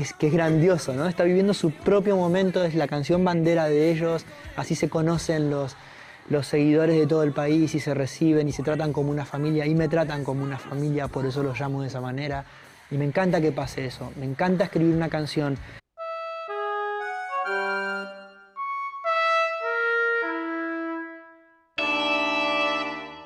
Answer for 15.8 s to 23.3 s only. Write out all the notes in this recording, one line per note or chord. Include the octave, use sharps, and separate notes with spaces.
E5
G#4
F#5
C#5
G3 G5 F6
C#6
E5
A#4
E4
D#2 D4 E5